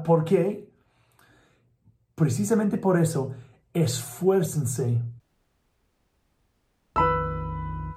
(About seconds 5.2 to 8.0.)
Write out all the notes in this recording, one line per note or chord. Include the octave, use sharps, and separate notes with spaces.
A#1 F2 D#3 B4 B5 E6